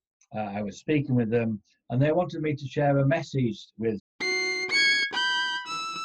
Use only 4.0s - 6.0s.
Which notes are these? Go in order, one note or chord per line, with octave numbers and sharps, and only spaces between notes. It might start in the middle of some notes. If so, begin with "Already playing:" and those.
F#4 C7
G#6 C#7
B5 G6
E6